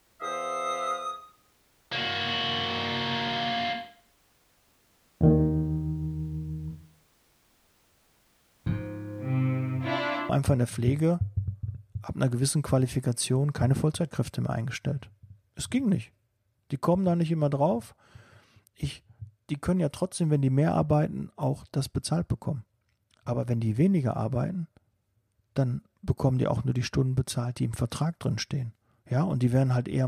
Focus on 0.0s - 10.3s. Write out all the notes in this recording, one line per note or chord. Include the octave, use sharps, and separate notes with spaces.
E2 C5 E5 F5 D#6
A#3 F#4
D#2 D#3
G#2 F3
C3
D4 E4 F4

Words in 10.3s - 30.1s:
einfach in der Pflege ab einer gewissen Qualifikation keine Vollzeitkräfte mehr eingestellt. Es ging nicht. Die kommen da nicht immer drauf. Ich, die können ja trotzdem, wenn die mehr arbeiten, auch das bezahlt bekommen. Aber wenn die weniger arbeiten, dann bekommen die auch nur die Stunden bezahlt, die im Vertrag drin stehen. Ja, und die werden halt eher